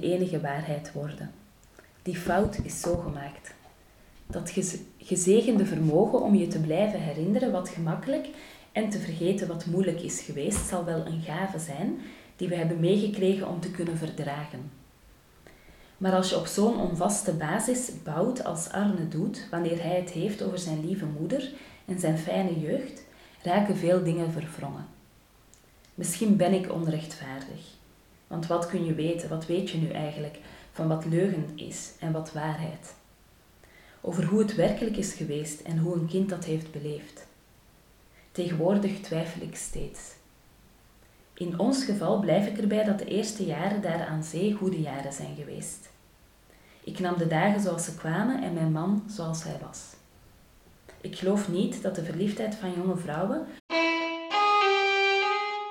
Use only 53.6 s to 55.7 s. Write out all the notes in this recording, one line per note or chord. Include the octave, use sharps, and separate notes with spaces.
E4
G#4
G4
G#4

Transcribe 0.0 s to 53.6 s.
enige waarheid worden. Die fout is zo gemaakt. Dat gezegende vermogen om je te blijven herinneren wat gemakkelijk en te vergeten wat moeilijk is geweest zal wel een gave zijn die we hebben meegekregen om te kunnen verdragen. Maar als je op zo'n onvaste basis bouwt als Arne doet, wanneer hij het heeft over zijn lieve moeder en zijn fijne jeugd, raken veel dingen verwrongen. Misschien ben ik onrechtvaardig. Want wat kun je weten, wat weet je nu eigenlijk van wat leugen is en wat waarheid? Over hoe het werkelijk is geweest en hoe een kind dat heeft beleefd. Tegenwoordig twijfel ik steeds. In ons geval blijf ik erbij dat de eerste jaren daar aan zee goede jaren zijn geweest. Ik nam de dagen zoals ze kwamen en mijn man zoals hij was. Ik geloof niet dat de verliefdheid van jonge vrouwen